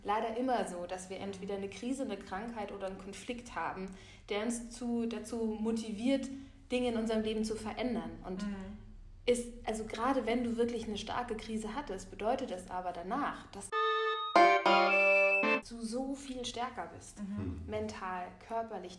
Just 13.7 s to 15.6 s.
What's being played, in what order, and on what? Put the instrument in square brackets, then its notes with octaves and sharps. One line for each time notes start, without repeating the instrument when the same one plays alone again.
[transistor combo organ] A4 [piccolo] D#6
[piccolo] D#6
[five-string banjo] F4 [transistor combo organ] G4 D5 [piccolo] C#7
[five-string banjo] G3 [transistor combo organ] F4 C#5 D#5 [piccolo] F5
[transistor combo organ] D5 [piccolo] E7
[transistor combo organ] A3 C4 D4